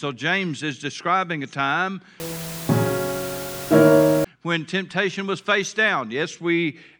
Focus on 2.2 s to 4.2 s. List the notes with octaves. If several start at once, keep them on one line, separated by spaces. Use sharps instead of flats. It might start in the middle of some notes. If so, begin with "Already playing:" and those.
Already playing: E3
C#3 F#3 C#4
D#3 A#3 E4 A#4 C#5